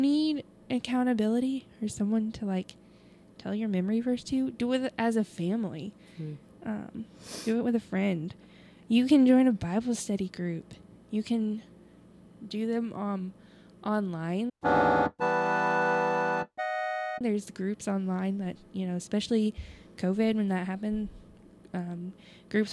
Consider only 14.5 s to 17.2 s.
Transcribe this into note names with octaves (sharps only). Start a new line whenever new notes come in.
D#2 G#2 E3 B3 C#4 D4
E3 G3 B3 B4 A5
D#5 F#5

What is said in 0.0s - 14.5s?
need accountability or someone to like tell your memory verse to, do it as a family. Hmm. Um, do it with a friend. You can join a Bible study group. You can do them um online.